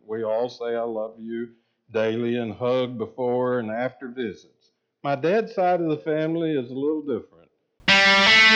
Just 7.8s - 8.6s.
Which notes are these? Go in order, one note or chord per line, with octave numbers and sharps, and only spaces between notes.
G3
A3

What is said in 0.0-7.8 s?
We all say, I love you daily and hug before and after visits. My dad's side of the family is a little different,